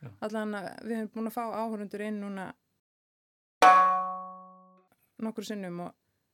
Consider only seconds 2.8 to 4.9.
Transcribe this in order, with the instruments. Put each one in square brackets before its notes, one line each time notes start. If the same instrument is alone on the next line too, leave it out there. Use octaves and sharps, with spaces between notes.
[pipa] F#3